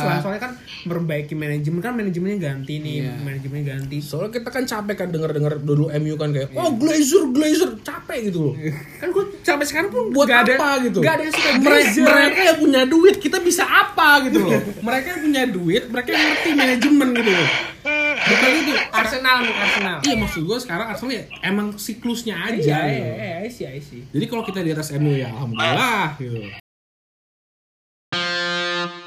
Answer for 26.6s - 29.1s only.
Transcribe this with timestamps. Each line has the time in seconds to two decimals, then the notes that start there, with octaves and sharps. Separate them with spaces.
28.13 F3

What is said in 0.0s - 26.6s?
lah soalnya kan memperbaiki manajemen kan manajemennya ganti nih Iya. manajemennya ganti Soalnya kita kan capek kan denger-denger dulu MU kan kayak, oh Glazer, Glazer, capek gitu loh. kan gue sampai sekarang pun buat gak ada, apa gitu gak ada yang suka mereka, Glazer. mereka yang punya duit kita bisa apa gitu loh mereka yang punya duit mereka yang ngerti manajemen gitu loh bukan itu. Arsenal nih Arsenal. Iya maksud gue sekarang Arsenal ya emang siklusnya aja iya gitu. iya iya sih iya sih jadi kalau kita di atas MU ya alhamdulillah gitu.